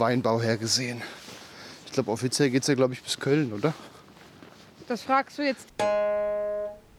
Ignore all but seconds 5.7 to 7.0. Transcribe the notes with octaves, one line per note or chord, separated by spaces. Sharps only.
G#3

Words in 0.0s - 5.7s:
Weinbau her gesehen. Ich glaube, offiziell geht es ja, glaube ich, bis Köln, oder? das fragst du jetzt